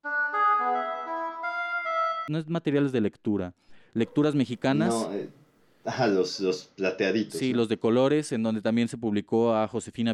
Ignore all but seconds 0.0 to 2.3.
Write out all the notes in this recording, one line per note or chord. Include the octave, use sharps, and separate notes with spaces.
D4
G#4
B3
E5
E4
F5
E5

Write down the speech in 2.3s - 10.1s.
no es materiales de lectura, lecturas mexicanas. No, eh, los, los, plateaditos. Sí, los de colores, en donde también se publicó a Josefina